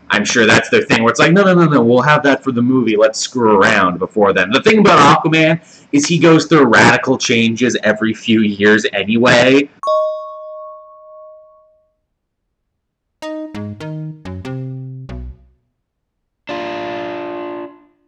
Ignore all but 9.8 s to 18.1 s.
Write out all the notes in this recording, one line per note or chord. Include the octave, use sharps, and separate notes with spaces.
D#5 C#6
D#4
G#2
D#3
F#2
C3
B1
D4 F4